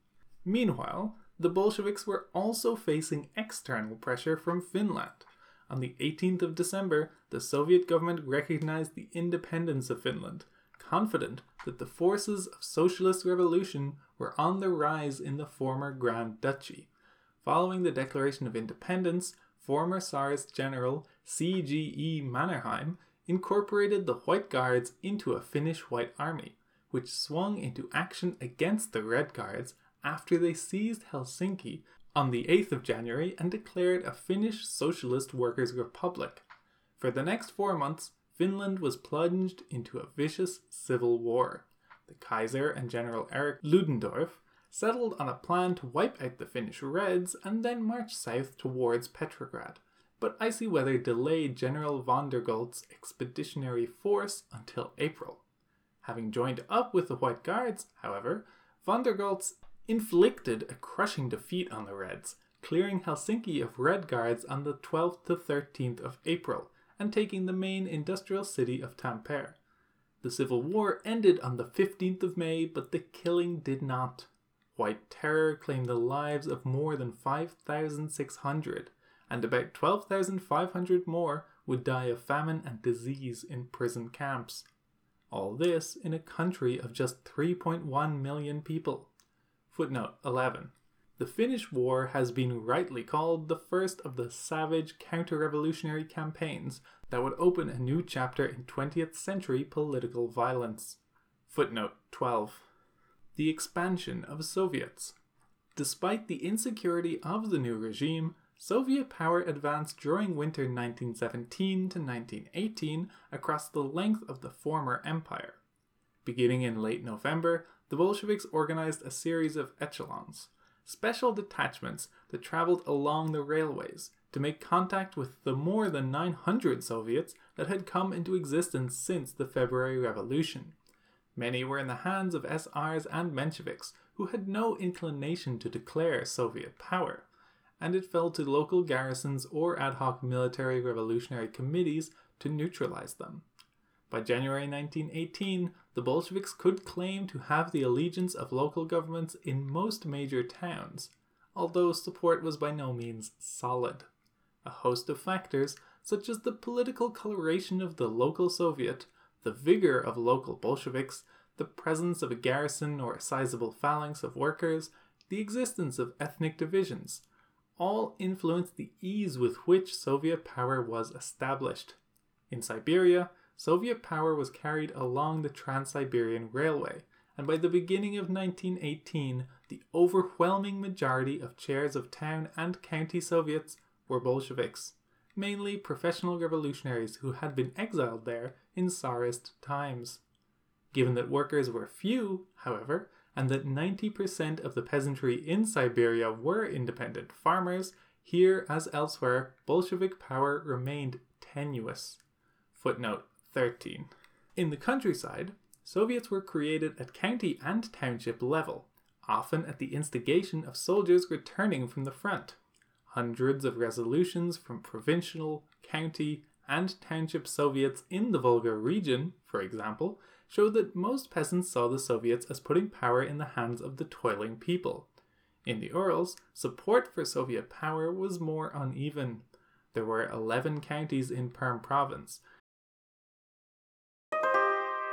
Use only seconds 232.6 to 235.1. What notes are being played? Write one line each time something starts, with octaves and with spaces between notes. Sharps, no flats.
D#5
C5
G4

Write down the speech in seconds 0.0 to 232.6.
Meanwhile, the Bolsheviks were also facing external pressure from Finland. On the 18th of December, the Soviet government recognized the independence of Finland, confident that the forces of socialist revolution were on the rise in the former Grand Duchy. Following the declaration of independence, former Tsarist general C.G.E. Mannerheim incorporated the White Guards into a Finnish White Army, which swung into action against the Red Guards after they seized Helsinki on the 8th of January and declared a Finnish Socialist Workers' Republic. For the next four months, Finland was plunged into a vicious civil war. The Kaiser and General Erich Ludendorff settled on a plan to wipe out the Finnish Reds and then march south towards Petrograd. But icy weather delayed General von der Goltz's expeditionary force until April. Having joined up with the White Guards, however, von der Goltz inflicted a crushing defeat on the Reds, clearing Helsinki of Red Guards on the 12th to 13th of April and taking the main industrial city of Tampere. The civil war ended on the 15th of May, but the killing did not. White terror claimed the lives of more than 5,600, and about 12,500 more would die of famine and disease in prison camps. All this in a country of just 3.1 million people. Footnote 11. The Finnish War has been rightly called the first of the savage counter revolutionary campaigns that would open a new chapter in 20th century political violence. Footnote 12. The expansion of Soviets. Despite the insecurity of the new regime, Soviet power advanced during winter 1917 to 1918 across the length of the former empire. Beginning in late November, the Bolsheviks organized a series of echelons, special detachments that traveled along the railways to make contact with the more than 900 Soviets that had come into existence since the February Revolution. Many were in the hands of SRs and Mensheviks who had no inclination to declare Soviet power, and it fell to local garrisons or ad hoc military revolutionary committees to neutralize them. By January 1918, the Bolsheviks could claim to have the allegiance of local governments in most major towns, although support was by no means solid. A host of factors, such as the political coloration of the local Soviet, the vigor of local Bolsheviks, the presence of a garrison or a sizable phalanx of workers, the existence of ethnic divisions, all influenced the ease with which Soviet power was established. In Siberia, Soviet power was carried along the Trans Siberian Railway, and by the beginning of 1918, the overwhelming majority of chairs of town and county Soviets were Bolsheviks, mainly professional revolutionaries who had been exiled there in Tsarist times. Given that workers were few, however, and that 90% of the peasantry in Siberia were independent farmers, Here, as elsewhere, Bolshevik power remained tenuous. Footnote 13. In the countryside, Soviets were created at county and township level, often at the instigation of soldiers returning from the front. Hundreds of resolutions from provincial, county, and township Soviets in the Volga region, for example, show that most peasants saw the Soviets as putting power in the hands of the toiling people. In the Urals, support for Soviet power was more uneven. There were 11 counties in Perm province,